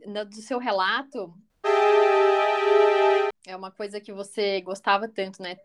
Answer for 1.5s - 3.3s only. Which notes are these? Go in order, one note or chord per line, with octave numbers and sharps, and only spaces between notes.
G4 G#4 D#5 E5 G5 A5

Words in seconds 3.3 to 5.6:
é uma coisa que você gostava tanto, né?